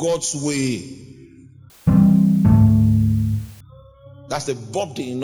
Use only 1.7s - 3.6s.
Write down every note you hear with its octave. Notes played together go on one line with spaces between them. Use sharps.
E3 G3 C4
D2 G#2 A3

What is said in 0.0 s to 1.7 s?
God's way.